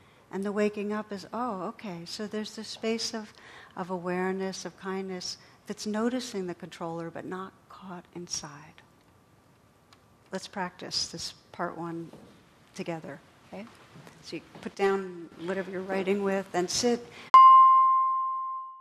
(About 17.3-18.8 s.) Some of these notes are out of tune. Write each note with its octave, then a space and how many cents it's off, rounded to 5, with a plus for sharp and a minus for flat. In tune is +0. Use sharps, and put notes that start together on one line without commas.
C6 +10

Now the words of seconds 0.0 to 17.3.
And the waking up is, oh, okay, so there's this space of, of awareness, of kindness, that's noticing the controller but not caught inside. Let's practice this part one together, okay? So you put down whatever you're writing with and sit